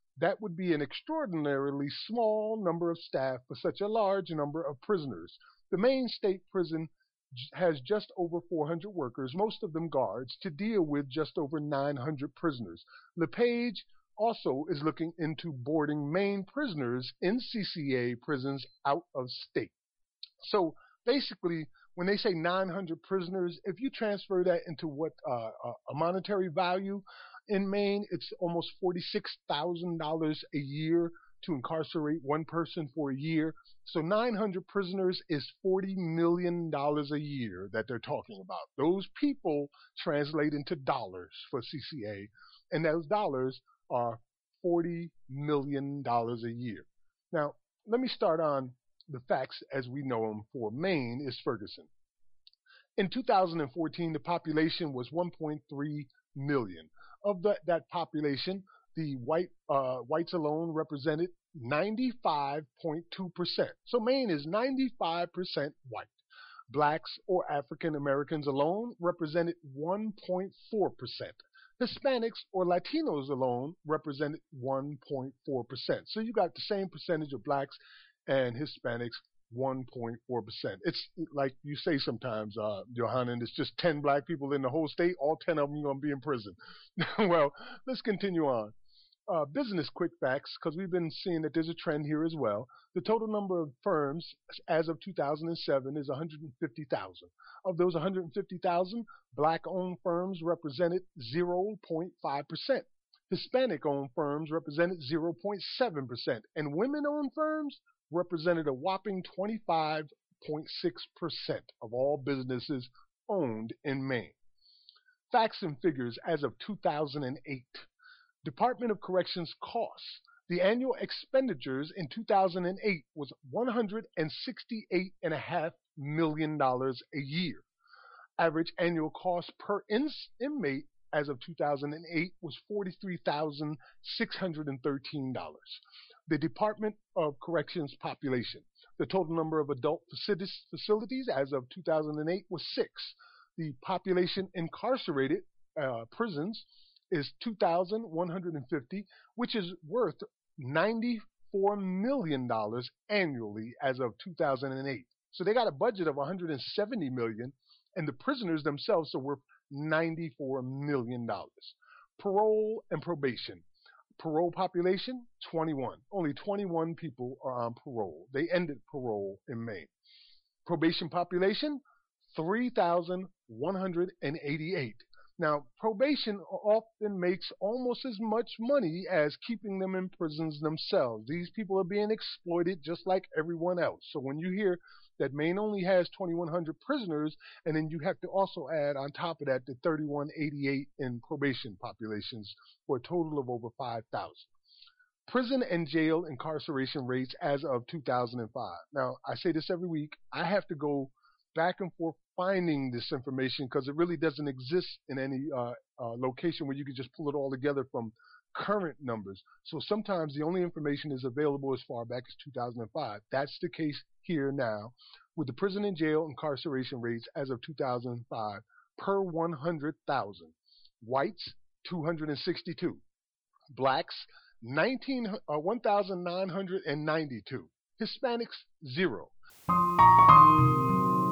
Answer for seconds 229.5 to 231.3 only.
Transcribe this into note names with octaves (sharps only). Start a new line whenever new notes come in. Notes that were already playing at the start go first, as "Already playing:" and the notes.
F3 C6 D#6
A#2 A#5 C#6
C#6
D#3 C6 D#6
C3
F#3